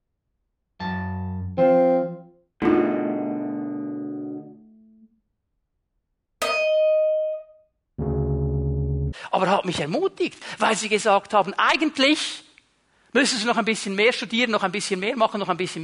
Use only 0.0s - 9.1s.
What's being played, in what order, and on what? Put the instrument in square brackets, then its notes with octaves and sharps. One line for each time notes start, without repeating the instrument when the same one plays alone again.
[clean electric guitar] F#2 A5
[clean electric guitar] F3 [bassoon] C4
[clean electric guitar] B2 D3 [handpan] A3 [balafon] D#4 F4
[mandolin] D#5
[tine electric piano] D2 C#3